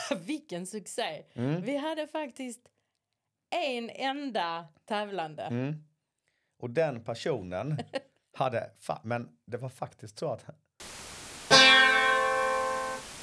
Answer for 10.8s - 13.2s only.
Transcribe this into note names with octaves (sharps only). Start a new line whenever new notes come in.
A3 C4